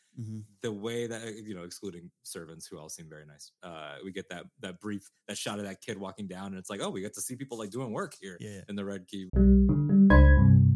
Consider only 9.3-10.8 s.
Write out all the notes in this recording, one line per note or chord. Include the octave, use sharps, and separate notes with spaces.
B1 G3
D3
G3
C#2 D4 C5 B5 G#6
G2 C3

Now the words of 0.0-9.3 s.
Hmm The way that you know, excluding servants who all seem very nice, uh, we get that that brief that shot of that kid walking down, and it's like, oh, we get to see people like doing work here Yeah. in the Red Keep.